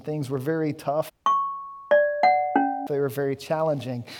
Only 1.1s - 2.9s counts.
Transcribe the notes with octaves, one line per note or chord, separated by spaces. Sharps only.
C#6
D5
F#5
C#4